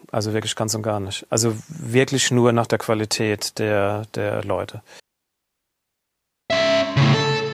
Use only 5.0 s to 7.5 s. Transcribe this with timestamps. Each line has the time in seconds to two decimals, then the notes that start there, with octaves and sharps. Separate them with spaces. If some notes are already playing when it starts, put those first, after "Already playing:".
6.50 C#4 E5
6.97 A2 C#3
7.14 A4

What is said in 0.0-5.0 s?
Also wirklich ganz und gar nicht. Also wirklich nur nach der Qualität der, der Leute.